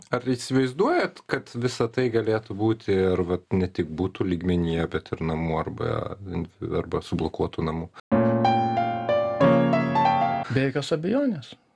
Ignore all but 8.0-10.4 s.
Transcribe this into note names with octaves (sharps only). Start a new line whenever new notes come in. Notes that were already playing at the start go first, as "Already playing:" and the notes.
A#2 A3 C#4
G5
F5
D5
C#3 F3 A#3 C#5
E5
A5
G5
F5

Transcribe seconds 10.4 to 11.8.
Be jokios abejonės.